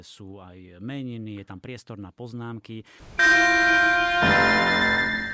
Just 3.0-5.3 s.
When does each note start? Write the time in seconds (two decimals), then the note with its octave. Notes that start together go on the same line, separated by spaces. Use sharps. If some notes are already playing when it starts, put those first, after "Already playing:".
3.19 E4 F4 G6 A#6 D7
4.22 F1 A6 C7